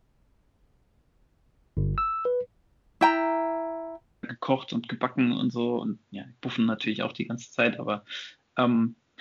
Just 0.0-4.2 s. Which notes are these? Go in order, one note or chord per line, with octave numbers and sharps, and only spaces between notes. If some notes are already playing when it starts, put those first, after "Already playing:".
G1
E6
B4
E4 G5 A#5